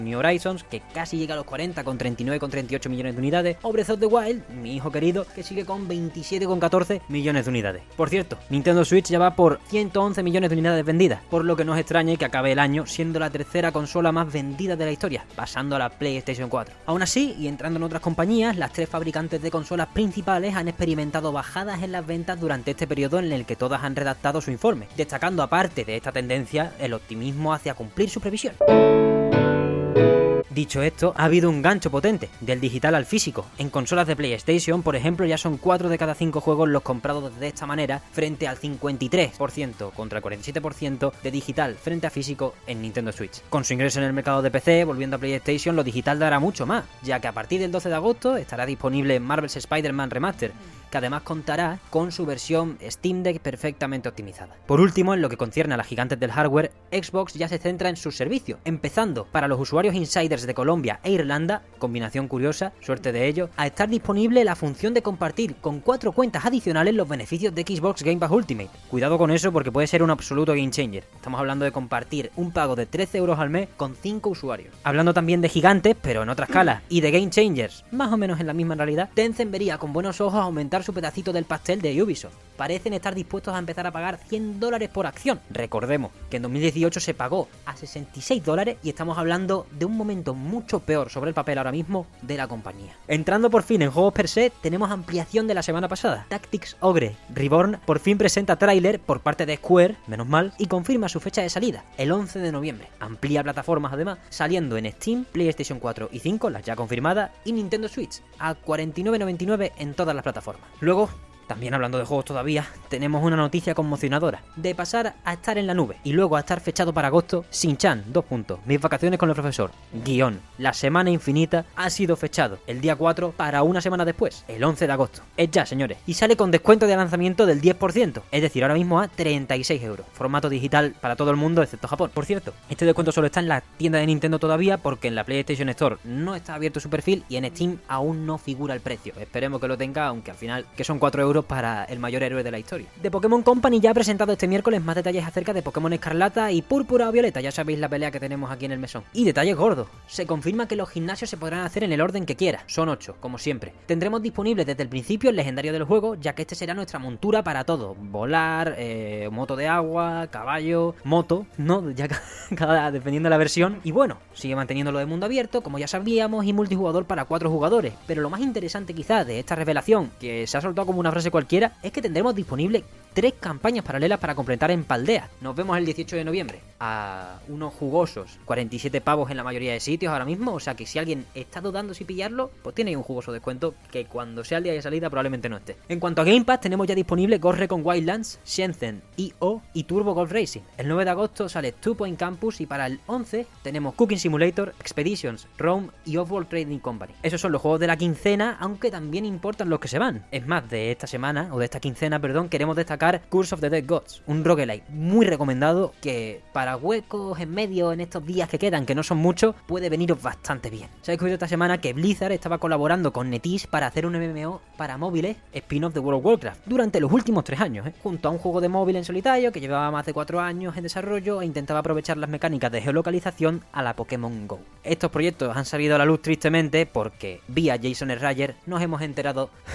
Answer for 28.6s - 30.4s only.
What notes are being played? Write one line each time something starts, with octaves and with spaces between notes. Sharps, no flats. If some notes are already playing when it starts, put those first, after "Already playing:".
D5
D3 A3 C#4 E4 A4 C#5
F#2 D3 F#3 B3 D4
C#3 E3 B3 E4 G#4 B4